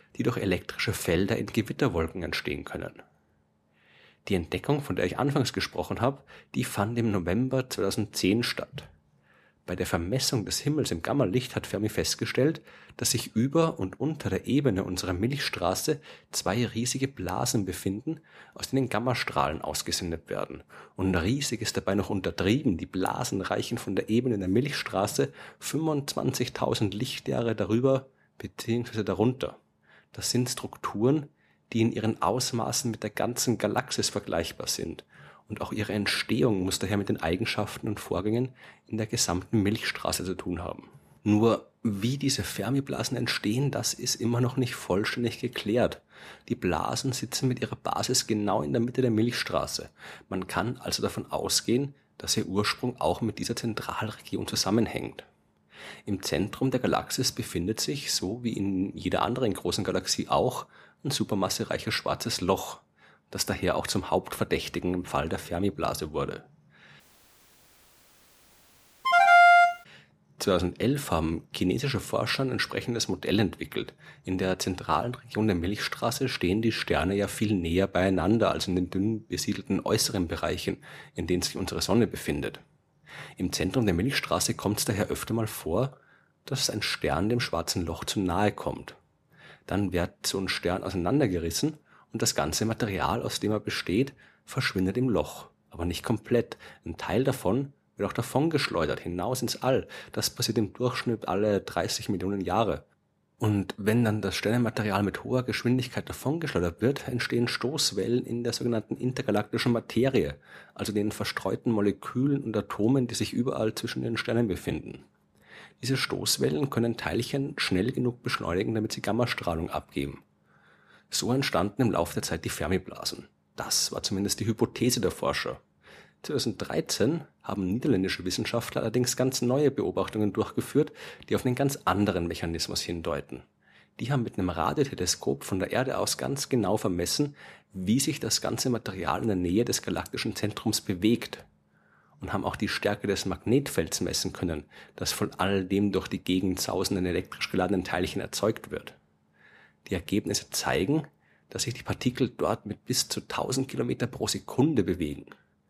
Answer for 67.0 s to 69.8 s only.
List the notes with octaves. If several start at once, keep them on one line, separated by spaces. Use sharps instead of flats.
C6
F5
G5
F5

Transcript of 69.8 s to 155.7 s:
2011 haben chinesische Forscher ein entsprechendes Modell entwickelt. In der zentralen Region der Milchstraße stehen die Sterne ja viel näher beieinander als in den dünn besiedelten äußeren Bereichen, in denen sich unsere Sonne befindet. Im Zentrum der Milchstraße kommt es daher öfter mal vor, dass ein Stern dem schwarzen Loch zu nahe kommt. Dann wird so ein Stern auseinandergerissen und das ganze Material, aus dem er besteht, verschwindet im Loch. Aber nicht komplett. Ein Teil davon wird auch davongeschleudert, hinaus ins All. Das passiert im Durchschnitt alle 30 Millionen Jahre. Und wenn dann das Sternenmaterial mit hoher Geschwindigkeit davongeschleudert wird, entstehen Stoßwellen in der sogenannten intergalaktischen Materie, also den verstreuten Molekülen und Atomen, die sich überall zwischen den Sternen befinden. Diese Stoßwellen können Teilchen schnell genug beschleunigen, damit sie Gammastrahlung abgeben. So entstanden im Laufe der Zeit die Fermiblasen. Das war zumindest die Hypothese der Forscher. 2013 haben niederländische Wissenschaftler allerdings ganz neue Beobachtungen durchgeführt, die auf einen ganz anderen Mechanismus hindeuten. Die haben mit einem Radioteleskop von der Erde aus ganz genau vermessen, wie sich das ganze Material in der Nähe des galaktischen Zentrums bewegt und haben auch die Stärke des Magnetfelds messen können, das von all dem durch die Gegend sausenden elektrisch geladenen Teilchen erzeugt wird. Die Ergebnisse zeigen, dass sich die Partikel dort mit bis zu 1000 Kilometer pro Sekunde bewegen.